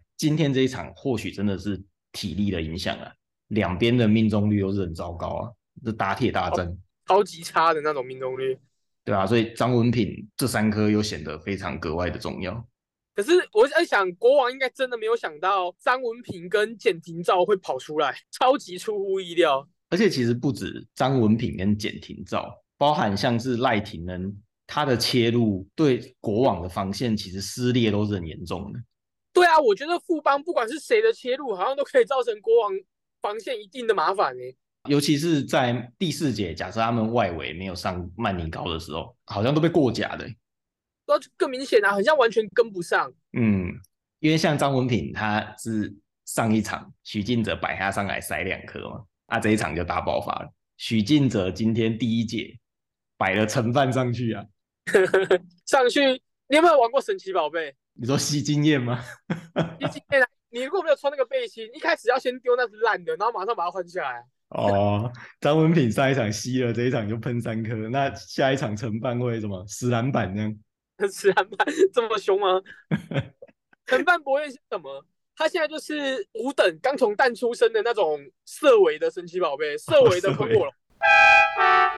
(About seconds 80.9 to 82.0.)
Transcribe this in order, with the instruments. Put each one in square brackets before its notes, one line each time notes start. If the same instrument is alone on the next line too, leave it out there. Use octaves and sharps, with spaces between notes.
[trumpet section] E5 G5 G#5
F#4 G4 A4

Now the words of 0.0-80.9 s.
今天这一场或许真的是体力的影响啊，两边的命中率都是很糟糕啊，这打铁大战，超级差的那种命中率，对啊，所以张文品这三颗又显得非常格外的重要。可是我在想，国王应该真的没有想到张文品跟简廷照会跑出来，超级出乎意料。而且其实不止张文品跟简廷照，包含像是赖廷恩，他的切入对国王的防线其实撕裂都是很严重的。对啊，我觉得富邦不管是谁的切入，好像都可以造成国王防线一定的麻烦呢。尤其是在第四节，假设他们外围没有上曼宁高的时候，好像都被过假的。那就更明显啊，好像完全跟不上。嗯，因为像张文品，他是上一场许晋哲摆他上来塞两颗嘛，啊，这一场就大爆发了。许晋哲今天第一节摆了盛饭上去啊，上去，你有没有玩过神奇宝贝？你说吸经验吗？吸经验啊！你如果没有穿那个背心，一开始要先丢那是烂的，然后马上把它换下来。哦，张文品上一场吸了，这一场就喷三颗，那下一场承办会什么死篮板这样？死篮板 这么凶吗？承办博彦是什么？他现在就是五等刚从蛋出生的那种色维的神奇宝贝，色维的喷火龙，